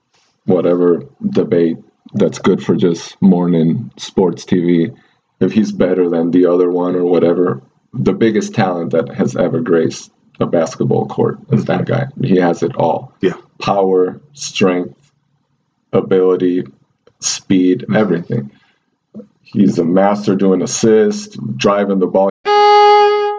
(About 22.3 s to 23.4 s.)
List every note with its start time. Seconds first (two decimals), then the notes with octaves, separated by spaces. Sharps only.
22.46 G#4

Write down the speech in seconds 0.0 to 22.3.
whatever debate that's good for just morning sports TV, if he's better than the other one or whatever, the biggest talent that has ever graced a basketball court is that guy. He has it all Yeah. power, strength, ability, speed, everything. He's a master doing assists, driving the ball.